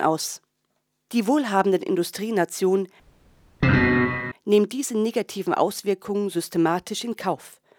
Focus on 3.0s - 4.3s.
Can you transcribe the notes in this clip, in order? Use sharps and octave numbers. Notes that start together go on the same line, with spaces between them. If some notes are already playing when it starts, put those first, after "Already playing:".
C3
F#2
B2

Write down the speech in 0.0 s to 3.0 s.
aus. Die wohlhabenden Industrienationen